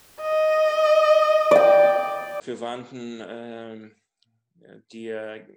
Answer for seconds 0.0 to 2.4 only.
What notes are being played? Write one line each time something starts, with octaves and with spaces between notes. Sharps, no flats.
D#5
D5 G5